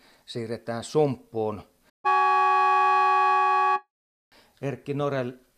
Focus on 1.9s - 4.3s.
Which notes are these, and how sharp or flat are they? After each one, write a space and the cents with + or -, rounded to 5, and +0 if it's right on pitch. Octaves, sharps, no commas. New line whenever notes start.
F#4 +35 G#5 +0